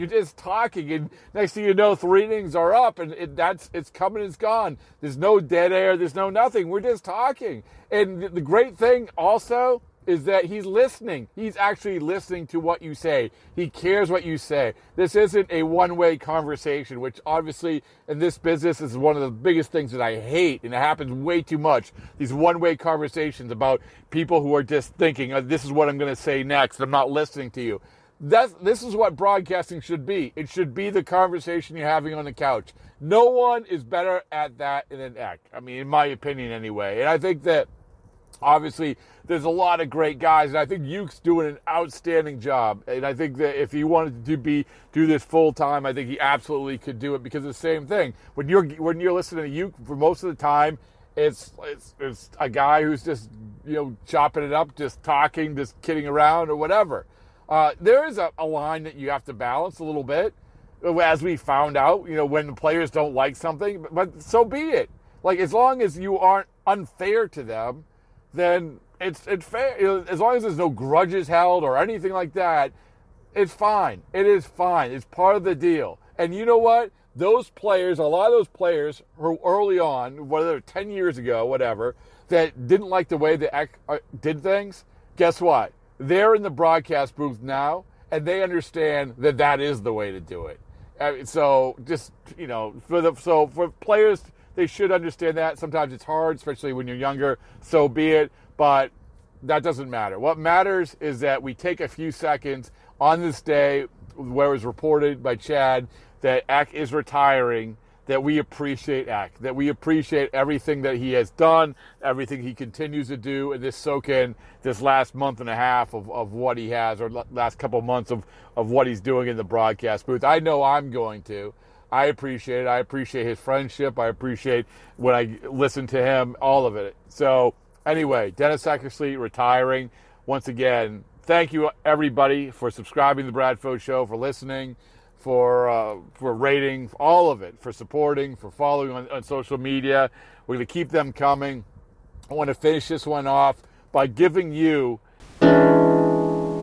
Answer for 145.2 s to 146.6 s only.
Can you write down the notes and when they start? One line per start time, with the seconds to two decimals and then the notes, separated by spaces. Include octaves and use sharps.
145.42 E3 G#3 C#4 D4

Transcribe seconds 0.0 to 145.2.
You're just talking, and next thing you know, three innings are up, and it, that's it's coming, it's gone. There's no dead air, there's no nothing. We're just talking, and the great thing also is that he's listening. He's actually listening to what you say. He cares what you say. This isn't a one way conversation, which obviously in this business is one of the biggest things that I hate, and it happens way too much. These one way conversations about people who are just thinking, oh, this is what I'm going to say next. I'm not listening to you. That's, this is what broadcasting should be. It should be the conversation you're having on the couch. No one is better at that than Eck. I mean, in my opinion, anyway. And I think that obviously there's a lot of great guys and i think Youk's doing an outstanding job. And i think that if he wanted to be do this full time i think he absolutely could do it because the same thing. When you're when you're listening to Youk for most of the time it's, it's it's a guy who's just you know chopping it up just talking just kidding around or whatever. Uh, there is a, a line that you have to balance a little bit as we found out you know when the players don't like something but, but so be it. Like as long as you aren't unfair to them then it's it's fair. As long as there's no grudges held or anything like that, it's fine. It is fine. It's part of the deal. And you know what? Those players, a lot of those players who early on, whether 10 years ago, whatever, that didn't like the way they uh, did things, guess what? They're in the broadcast booth now, and they understand that that is the way to do it. Uh, so just you know, for the so for players they should understand that. Sometimes it's hard, especially when you're younger. So be it. But that doesn't matter. What matters is that we take a few seconds on this day where it was reported by Chad that Eck is retiring, that we appreciate Eck, that we appreciate everything that he has done, everything he continues to do, and this soak in this last month and a half of, of what he has, or last couple months of, of what he's doing in the broadcast booth. I know I'm going to. I appreciate it. I appreciate his friendship. I appreciate when I listen to him, all of it. So, anyway, Dennis Eckersley retiring. Once again, thank you everybody for subscribing to the Bradfo Show, for listening, for uh, for rating, all of it, for supporting, for following on, on social media. We're going to keep them coming. I want to finish this one off by giving you